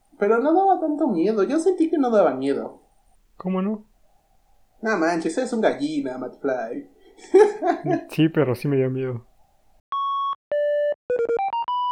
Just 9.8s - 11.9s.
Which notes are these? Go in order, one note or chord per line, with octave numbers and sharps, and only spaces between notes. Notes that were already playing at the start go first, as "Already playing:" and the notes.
C#6
D5
B4
A#4
A#4
G5
A#5
B5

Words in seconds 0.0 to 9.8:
Pero no daba tanto miedo. Yo sentí que no daba miedo. ¿Cómo no? No manches, es un gallina, Fly. sí, pero sí me dio miedo.